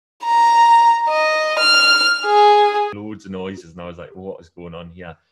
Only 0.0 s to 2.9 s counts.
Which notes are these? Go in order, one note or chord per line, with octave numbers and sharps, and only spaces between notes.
A#5
D#5
F6
G#4